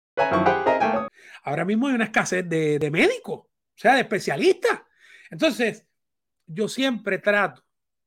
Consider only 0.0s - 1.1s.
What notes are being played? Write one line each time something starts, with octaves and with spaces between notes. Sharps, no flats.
B4 C#5 E5 G#5 A#5
F#2 D#3 F3 E4 C#6
G4 G#4 C5 F#5 G5 B5
C4 G#4 A#4 D#5 E5 A#5
A3 A#3 G5 G#5
C#5 D#6